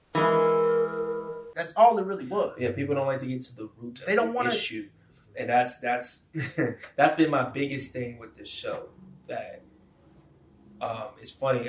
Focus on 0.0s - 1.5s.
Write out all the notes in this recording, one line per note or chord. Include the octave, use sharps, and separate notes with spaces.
E3 G#3 A#4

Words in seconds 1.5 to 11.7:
That's all it really was. Yeah, people don't like to get to the root of They don't the wanna- issue, and that's that's that's been my biggest thing with this show. That um, it's funny.